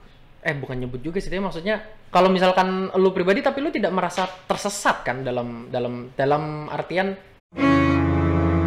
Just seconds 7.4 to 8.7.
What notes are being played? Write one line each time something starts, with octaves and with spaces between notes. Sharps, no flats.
F2 C#3 E3 C#4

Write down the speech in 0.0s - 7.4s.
eh bukan nyebut juga sih, tapi maksudnya kalau misalkan lu pribadi tapi lu tidak merasa tersesat kan dalam dalam dalam artian